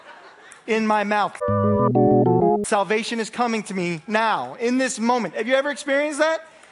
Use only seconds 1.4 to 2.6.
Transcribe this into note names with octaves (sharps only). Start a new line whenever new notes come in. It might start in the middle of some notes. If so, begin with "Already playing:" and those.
Already playing: B4 D5
G#2
G#3
B2
G#3 D4 F#4
B2
F3 F#4 A4
G#3 F4 G#4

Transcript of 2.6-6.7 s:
Salvation is coming to me now, in this moment. Have you ever experienced that?